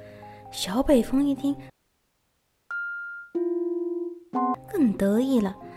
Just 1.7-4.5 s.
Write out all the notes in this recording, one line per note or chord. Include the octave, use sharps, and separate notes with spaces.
F6
E4 F4
B3 C4 G#4 F#5 A5 C6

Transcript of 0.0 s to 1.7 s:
小北风一听。